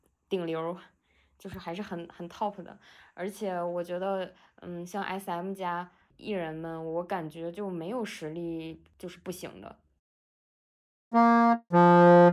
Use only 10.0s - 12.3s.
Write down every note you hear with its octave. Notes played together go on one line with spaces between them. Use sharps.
A#3
F3